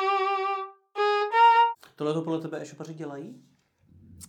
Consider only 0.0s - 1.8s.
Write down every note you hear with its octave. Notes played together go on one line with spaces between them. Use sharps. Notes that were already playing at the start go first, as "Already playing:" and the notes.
Already playing: G4
G#4
A#4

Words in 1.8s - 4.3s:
Tohle to podle tebe e-shopaři dělají?